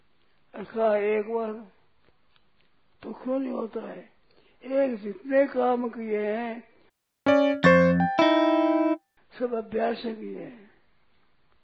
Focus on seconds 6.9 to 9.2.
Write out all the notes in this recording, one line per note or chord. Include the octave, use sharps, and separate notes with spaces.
C#4 D5
F2 C5 C#6 A6
G5
D#4 E4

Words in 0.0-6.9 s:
अखा एक बार तो क्यों नहीं होता है। एक जितने काम किए हैं,